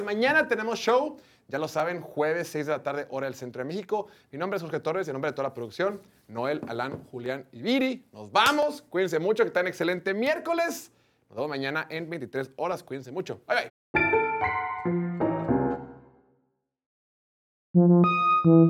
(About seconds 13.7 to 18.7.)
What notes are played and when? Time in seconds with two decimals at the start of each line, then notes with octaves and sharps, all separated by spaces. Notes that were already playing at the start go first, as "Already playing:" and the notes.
13.94 G#1 E4 A5 F6 A6 D7
14.13 A4
14.41 F#5 A#5 C6 B6 C7
14.85 F3
15.20 A1 E3 D#4 A#5
15.48 C#2 C3 G3
17.74 F3
17.89 F3
18.04 D#6
18.45 E3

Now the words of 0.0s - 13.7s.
Mañana tenemos show. Ya lo saben, jueves 6 de la tarde, hora del centro de México. Mi nombre es Jorge Torres en nombre de toda la producción, Noel, Alan, Julián y Viri. Nos vamos. Cuídense mucho, que tengan excelente miércoles. Nos vemos mañana en 23 horas. Cuídense mucho. Bye, bye.